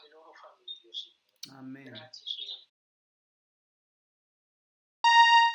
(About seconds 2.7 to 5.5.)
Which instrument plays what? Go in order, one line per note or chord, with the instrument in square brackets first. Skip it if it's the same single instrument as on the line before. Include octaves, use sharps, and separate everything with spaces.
[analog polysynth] A#5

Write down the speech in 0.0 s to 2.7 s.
le loro famiglie, Signore. Amen. Grazie, Signore.